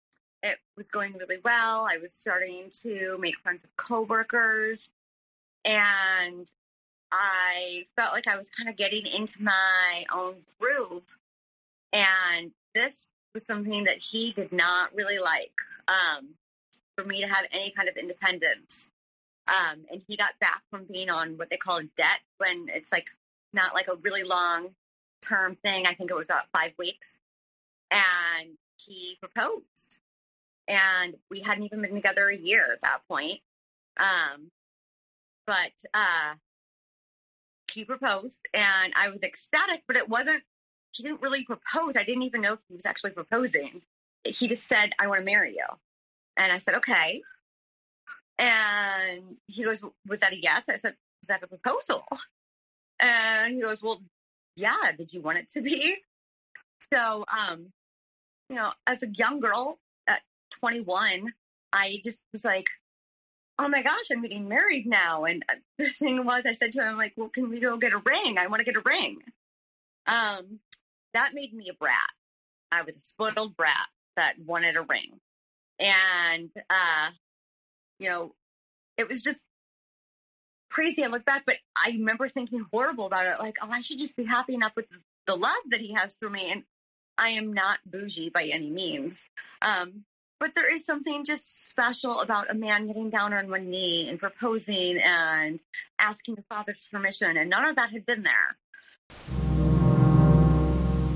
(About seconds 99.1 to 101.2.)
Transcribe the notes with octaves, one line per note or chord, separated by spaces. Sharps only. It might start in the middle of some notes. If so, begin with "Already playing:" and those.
C2 B2 D#3 F3 G3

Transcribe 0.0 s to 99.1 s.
it was going really well. I was starting to make friends with coworkers, and I felt like I was kind of getting into my own groove. And this was something that he did not really like um, for me to have any kind of independence. Um, and he got back from being on what they call det when it's like not like a really long term thing. I think it was about five weeks. And he proposed. And we hadn't even been together a year at that point. Um, but uh, he proposed and I was ecstatic, but it wasn't he didn't really propose. I didn't even know if he was actually proposing. He just said, I want to marry you. And I said, okay. And he goes, was that a yes? I said, was that a proposal? And he goes, well, yeah, did you want it to be? So, um, you know, as a young girl at 21, I just was like, oh my gosh, I'm getting married now. And the thing was, I said to him, like, well, can we go get a ring? I want to get a ring. Um, that made me a brat. I was a spoiled brat that wanted a ring. And, uh, you know, it was just crazy. I look back, but I remember thinking horrible about it. Like, oh, I should just be happy enough with the love that he has for me. And I am not bougie by any means. Um, but there is something just special about a man getting down on one knee and proposing and asking the father's permission. And none of that had been there.